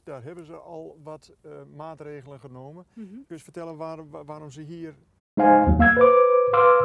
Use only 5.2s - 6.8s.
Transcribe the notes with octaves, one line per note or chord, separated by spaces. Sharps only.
G#3 D#4 C5 F5 G#5
D#2 F#3
A#3 F5 E6 G#6
B4 C5 D6
B4 F5 C6 D6 E6 F6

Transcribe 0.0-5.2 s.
Daar hebben ze al wat uh, maatregelen genomen. Mm -hmm. Kun je eens vertellen waar, waarom ze hier